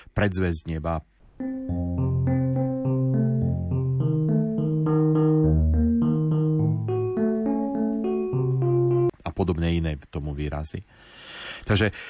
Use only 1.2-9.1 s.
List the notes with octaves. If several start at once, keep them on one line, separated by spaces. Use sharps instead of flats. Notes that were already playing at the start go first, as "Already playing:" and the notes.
C4
F2
C3
C4
C4
C3
A3
F2
C3
D#3
A3
D#3
D#3
D#3
D#2
A#3
D#3
D#3
A2
F#4
A3
C#4
A3
F#4
C3
F4
F4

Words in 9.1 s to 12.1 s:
a podobné iné tomu výrazy. Takže